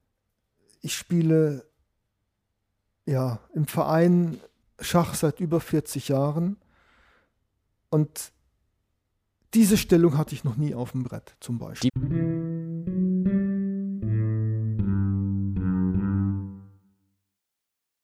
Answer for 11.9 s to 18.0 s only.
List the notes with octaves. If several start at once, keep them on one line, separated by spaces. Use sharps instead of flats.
C3
D3
E3
F#3
G3
A2
G2
F#2
G2